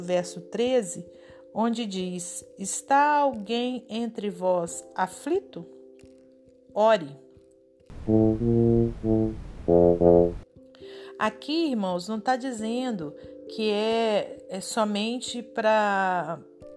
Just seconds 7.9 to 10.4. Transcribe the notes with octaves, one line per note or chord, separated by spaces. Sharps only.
A2
A#2
A2
F2
F2